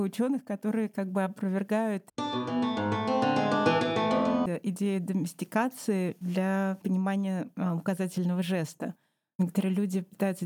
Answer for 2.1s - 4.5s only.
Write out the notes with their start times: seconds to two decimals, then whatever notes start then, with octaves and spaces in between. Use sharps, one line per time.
2.18 D4
2.33 B2
2.47 E3
2.62 A3
2.77 G#2
2.92 A3
3.07 C4
3.22 D3
3.36 G#3
3.51 D4
3.66 E3
3.81 E3
3.96 A3
4.11 F2
4.25 B3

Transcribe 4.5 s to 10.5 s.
э, идею доместикации для понимания э, указательного жеста. Некоторые люди пытаются